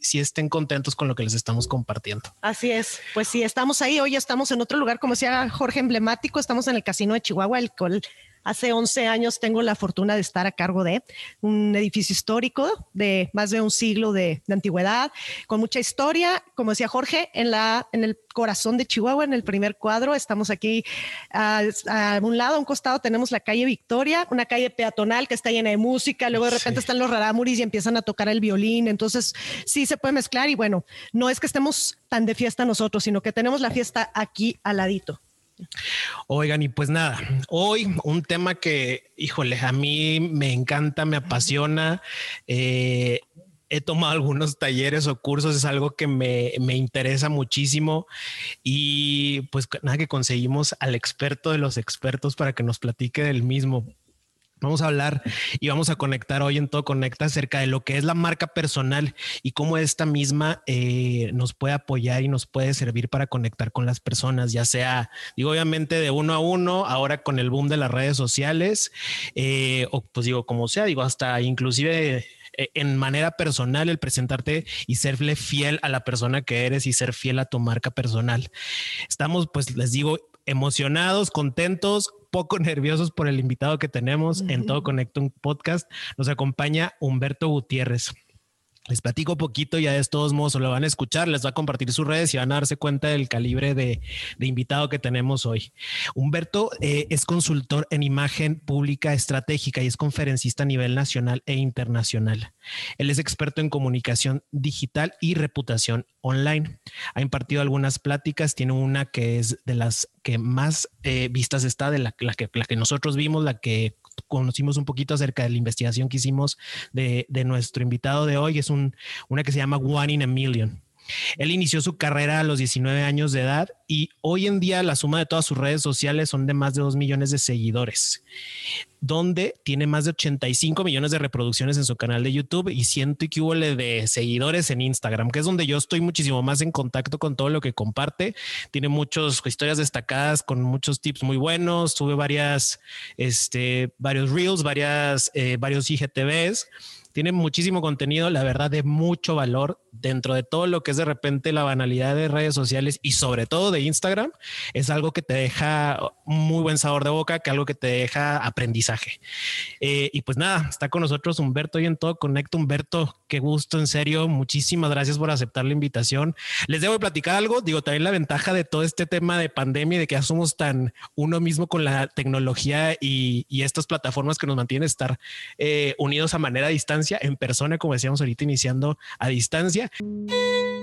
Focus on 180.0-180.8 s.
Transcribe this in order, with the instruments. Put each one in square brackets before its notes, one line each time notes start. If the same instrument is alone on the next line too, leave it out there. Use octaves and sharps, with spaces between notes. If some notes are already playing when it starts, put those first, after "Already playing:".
Already playing: [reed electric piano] G#3
[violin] B4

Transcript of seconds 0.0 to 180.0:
sí estén contentos con lo que les estamos compartiendo. Así es. Pues sí, estamos ahí. Hoy estamos en otro lugar, como decía Jorge, emblemático. Estamos en el Casino de Chihuahua, el cual hace 11 años tengo la fortuna de estar a cargo de un edificio histórico de más de un siglo de, de antigüedad, con mucha historia. Como decía Jorge, en, la, en el corazón de Chihuahua, en el primer cuadro, estamos aquí a, a un lado, a un costado tenemos la calle Victoria, una calle peatonal que está llena de música. Luego de repente Sí. están los rarámuris y empiezan a tocar el violín. Entonces sí se puede mezclar y bueno, no es que estemos tan de fiesta nosotros, sino que tenemos la fiesta aquí al ladito. Oigan, y pues nada, hoy un tema que, híjole, a mí me encanta, me apasiona. eh, he tomado algunos talleres o cursos, es algo que me, me interesa muchísimo y pues nada que conseguimos al experto de los expertos para que nos platique del mismo. Vamos a hablar y vamos a conectar hoy en Todo Conecta acerca de lo que es la marca personal y cómo esta misma eh, nos puede apoyar y nos puede servir para conectar con las personas, ya sea, digo, obviamente de uno a uno, ahora con el boom de las redes sociales, eh, o pues digo, como sea, digo, hasta inclusive eh, en manera personal el presentarte y serle fiel a la persona que eres y ser fiel a tu marca personal. Estamos, pues les digo, emocionados, contentos, poco nerviosos por el invitado que tenemos en Todo Conecta un podcast. Nos acompaña Humberto Gutiérrez. Les platico poquito, ya de todos modos lo van a escuchar, les va a compartir sus redes y van a darse cuenta del calibre de, invitado que tenemos hoy. Humberto eh, es consultor en imagen pública estratégica y es conferencista a nivel nacional e internacional. Él es experto en comunicación digital y reputación online. Ha impartido algunas pláticas, tiene una que es de las que más eh, vistas está, de la que nosotros vimos, la que conocimos un poquito acerca de la investigación que hicimos de, de nuestro invitado de hoy. Es un, una que se llama One in a Million. Él inició su carrera a los 19 años de edad y hoy en día la suma de todas sus redes sociales son de más de 2 millones de seguidores. donde tiene más de 85 millones de reproducciones en su canal de YouTube y ciento y que de seguidores en Instagram, que es donde yo estoy muchísimo más en contacto con todo lo que comparte. Tiene muchas historias destacadas con muchos tips muy buenos. Sube varias, este, varios reels, varias, eh, varios IGTVs tiene muchísimo contenido, la verdad, de mucho valor dentro de todo lo que es de repente la banalidad de redes sociales y sobre todo de Instagram. Es algo que te deja muy buen sabor de boca, que algo que te deja aprendizaje. Eh, y pues nada, está con nosotros Humberto y en todo Conecto. Humberto, qué gusto, en serio. Muchísimas gracias por aceptar la invitación. Les debo platicar algo. Digo, también la ventaja de todo este tema de pandemia y de que ya somos tan uno mismo con la tecnología y, estas plataformas que nos mantienen estar eh, unidos a manera distancia en persona, como decíamos ahorita, iniciando a distancia.